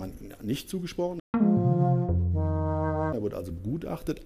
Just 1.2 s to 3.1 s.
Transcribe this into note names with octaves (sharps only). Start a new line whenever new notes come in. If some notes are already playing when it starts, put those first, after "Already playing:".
A#3
F3 G#3
A#2
C3
D#3
C#3
C3
F2
D#3